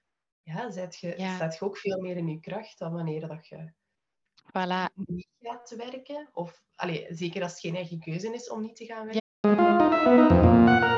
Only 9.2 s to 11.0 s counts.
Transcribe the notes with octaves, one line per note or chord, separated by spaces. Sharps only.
G#3
F4
D#4
E5
B3
D#4
F2
A#2
F#5
A#4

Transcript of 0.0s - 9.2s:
ja, zet je, Ja. staat je ook veel meer in je kracht dan wanneer dat je Voilà, niet gaat werken. Of allee, zeker als het geen eigen keuze is om niet te gaan werken.